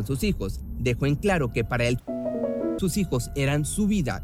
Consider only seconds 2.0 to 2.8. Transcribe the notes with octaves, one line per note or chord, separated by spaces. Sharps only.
B2 E5
D#5
A#3
C#5
E4 A#4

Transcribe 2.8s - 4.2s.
sus hijos eran su vida